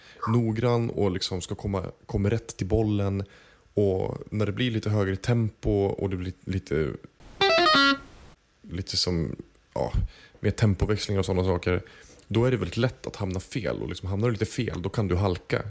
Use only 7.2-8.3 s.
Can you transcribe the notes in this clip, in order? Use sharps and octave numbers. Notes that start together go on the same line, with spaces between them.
G4
E5
F4
D#5
C#4